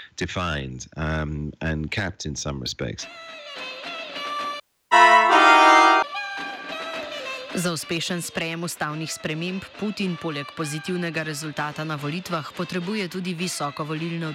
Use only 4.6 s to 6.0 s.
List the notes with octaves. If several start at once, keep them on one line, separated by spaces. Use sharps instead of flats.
A3 F4 E5 A#5 B5
D#4 E4 F#4 G4 A#4 F5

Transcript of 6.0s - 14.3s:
Za uspešen sprejem ustavnih sprememb Putin poleg pozitivnega rezultata na volitvah potrebuje tudi visoko volilno